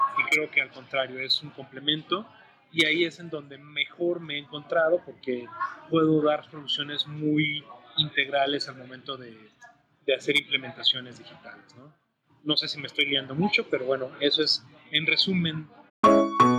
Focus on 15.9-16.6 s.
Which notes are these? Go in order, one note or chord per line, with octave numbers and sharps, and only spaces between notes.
G#3 C#4 E4 C#6
B2 C#6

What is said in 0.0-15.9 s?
Y creo que al contrario es un complemento y ahí es en donde mejor me he encontrado porque puedo dar soluciones muy integrales al momento de, hacer implementaciones digitales. ¿no? sé si me estoy liando mucho, pero bueno, eso es en resumen